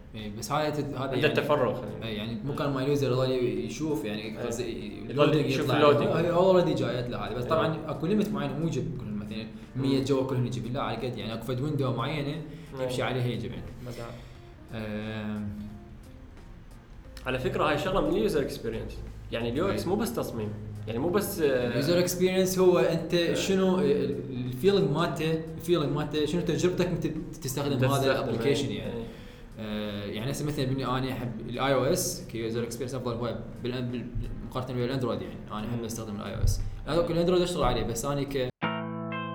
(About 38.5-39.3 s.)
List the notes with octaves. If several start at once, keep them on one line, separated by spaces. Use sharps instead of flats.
A2 E3 A3 A#4
C5